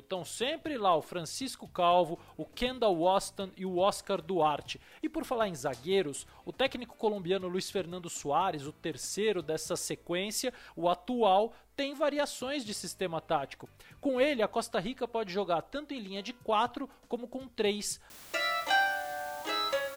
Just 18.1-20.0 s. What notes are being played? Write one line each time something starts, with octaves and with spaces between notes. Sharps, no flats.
D5 E5 F5
D4 F#5 G5
D#4 G#4 E5
C#4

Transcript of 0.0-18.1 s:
Estão sempre lá o Francisco Calvo, o Kendall Waston e o Oscar Duarte. E por falar em zagueiros, o técnico colombiano Luiz Fernando Soares, o terceiro dessa sequência, o atual, tem variações de sistema tático. Com ele, a Costa Rica pode jogar tanto em linha de 4 como com 3